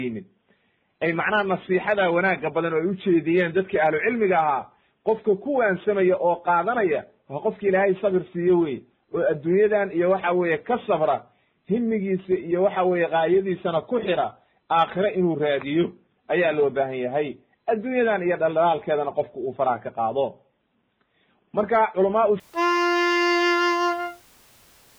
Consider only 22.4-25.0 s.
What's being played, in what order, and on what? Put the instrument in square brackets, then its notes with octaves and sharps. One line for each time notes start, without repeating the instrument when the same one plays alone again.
[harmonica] F4 F5